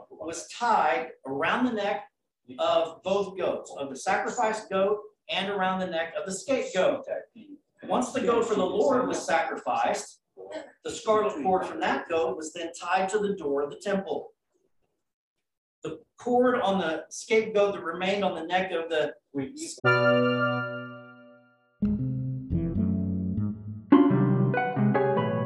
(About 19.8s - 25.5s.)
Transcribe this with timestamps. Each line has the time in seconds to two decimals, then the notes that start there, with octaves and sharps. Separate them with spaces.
19.83 B2 B3 D5 F6
21.82 D1 B1 G#3
21.99 C3
22.50 E1 F2 C3 E3
22.75 F#2 A3
23.37 G#2
23.92 C#4 D4 F4 F#4 B5 C6
24.10 C3 D#3 F#3 G3
24.54 B4 F#5
24.76 C3 G#3
24.94 C2 G4 G#4 C#5 G#5
25.16 B1 A2 E3 B4 C#5 B5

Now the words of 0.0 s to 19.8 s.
was tied around the neck of both goats, of the sacrificed goat and around the neck of the scapegoat. Once the goat for the Lord was sacrificed, the scarlet cord from that goat was then tied to the door of the temple. The cord on the scapegoat that remained on the neck of the